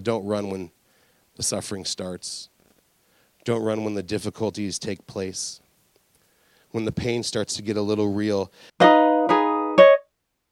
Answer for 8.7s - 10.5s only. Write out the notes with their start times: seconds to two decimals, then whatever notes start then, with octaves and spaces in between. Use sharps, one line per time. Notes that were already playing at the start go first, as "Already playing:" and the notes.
8.80 D#4 G#4 B4 D#5 F5
9.29 D#4 G#4 B4
9.78 B4 C#5 D#5